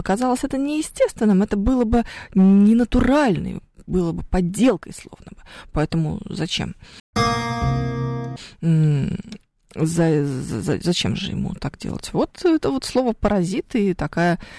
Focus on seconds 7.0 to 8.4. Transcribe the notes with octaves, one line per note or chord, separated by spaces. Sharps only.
B2 A#3 D#6
C3 E3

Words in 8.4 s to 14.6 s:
За- за- зачем же ему так делать? Вот это вот слово паразит и такая